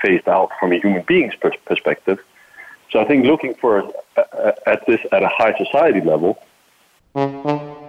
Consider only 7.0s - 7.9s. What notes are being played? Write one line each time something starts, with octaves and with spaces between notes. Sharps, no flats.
C#3
D3